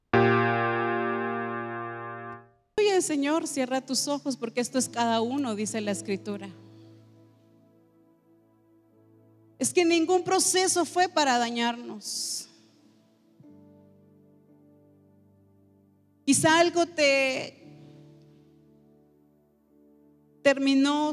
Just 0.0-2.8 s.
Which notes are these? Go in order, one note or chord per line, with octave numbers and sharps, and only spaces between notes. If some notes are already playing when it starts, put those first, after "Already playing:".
A#2 G4